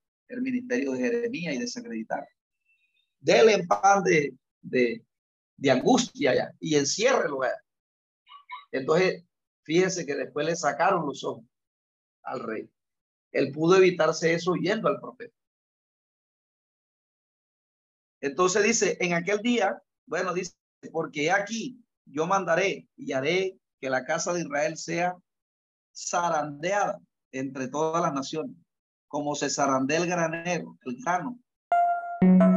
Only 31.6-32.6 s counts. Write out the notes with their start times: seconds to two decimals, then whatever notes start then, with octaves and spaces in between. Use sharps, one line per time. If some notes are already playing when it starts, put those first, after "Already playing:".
31.72 F5
32.22 F#3
32.40 E5